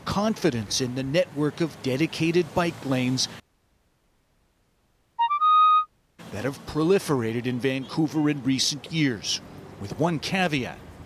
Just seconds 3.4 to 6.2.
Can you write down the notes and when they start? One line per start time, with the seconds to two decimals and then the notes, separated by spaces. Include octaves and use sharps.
5.19 A#5
5.29 D6
5.40 D#6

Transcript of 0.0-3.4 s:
confidence in the network of dedicated bike lanes